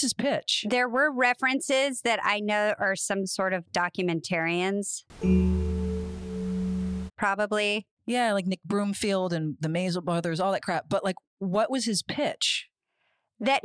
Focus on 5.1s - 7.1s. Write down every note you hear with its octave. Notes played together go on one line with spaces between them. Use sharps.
D#2 F#3 A4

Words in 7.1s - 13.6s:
probably. Yeah, like Nick Broomfield and the Maysles brothers, all that crap. But like, what was his pitch? That